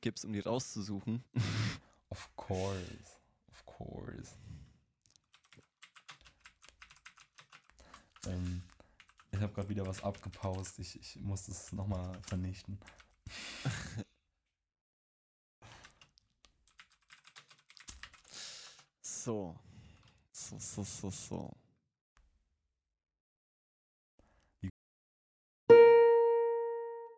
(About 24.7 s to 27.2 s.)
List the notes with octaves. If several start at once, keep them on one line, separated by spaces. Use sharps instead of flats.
A#4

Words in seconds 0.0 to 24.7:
gibst, um die rauszusuchen. Of course. Of course. Ähm, ich habe gerade wieder was abgepaust. Ich, ich muss das nochmal vernichten. so. So, so, so, so. You